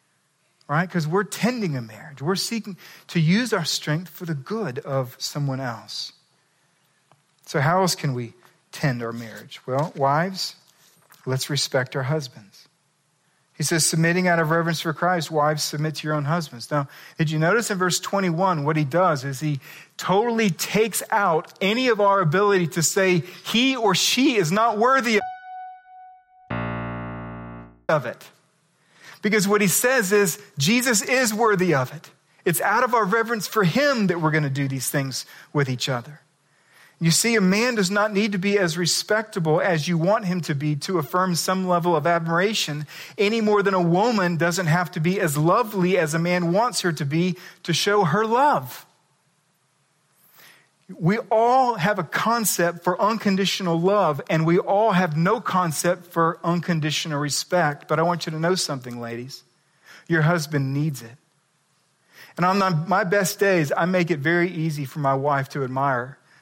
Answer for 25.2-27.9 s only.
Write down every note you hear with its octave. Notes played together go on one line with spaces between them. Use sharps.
F#5
A#1